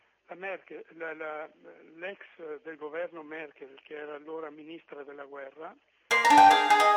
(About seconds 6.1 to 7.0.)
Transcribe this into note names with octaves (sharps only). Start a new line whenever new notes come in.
A#3 C6
A#5
D4
G5
G#4 F5
G#4
D#5